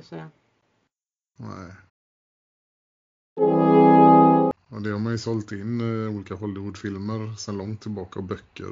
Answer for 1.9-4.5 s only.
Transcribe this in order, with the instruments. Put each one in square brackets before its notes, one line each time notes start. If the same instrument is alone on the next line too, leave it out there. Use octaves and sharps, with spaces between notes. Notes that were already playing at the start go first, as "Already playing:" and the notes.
[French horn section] E3 G3 C4 G#4